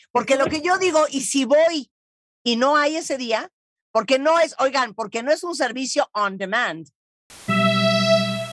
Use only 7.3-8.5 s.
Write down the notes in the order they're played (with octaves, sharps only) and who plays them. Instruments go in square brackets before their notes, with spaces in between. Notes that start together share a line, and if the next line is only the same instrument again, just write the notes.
[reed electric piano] B2 F#3 G3 [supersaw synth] E5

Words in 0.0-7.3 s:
Porque lo que yo digo, y si voy y no hay ese día, porque no es, oigan, porque no es un servicio on demand.